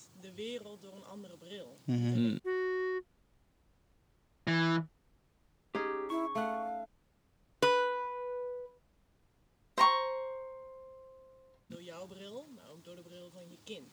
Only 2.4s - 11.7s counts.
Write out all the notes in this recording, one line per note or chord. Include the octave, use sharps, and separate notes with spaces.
F#4
E3
C#4 D#4 G4 G#4
E4 C#6
A3 F5 F#5
B4
C5 A#5 C#6